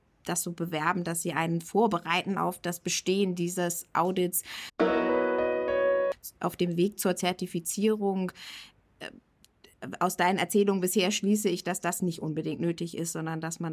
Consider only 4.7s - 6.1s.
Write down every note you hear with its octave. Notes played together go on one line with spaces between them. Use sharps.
F#3 B3 E4 A#4
D#5
C#5
B4
D#5
C#5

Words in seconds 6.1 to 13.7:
auf dem Weg zur Zertifizierung. Äh, aus deinen Erzählungen bisher schließe ich, dass das nicht unbedingt nötig ist, sondern dass man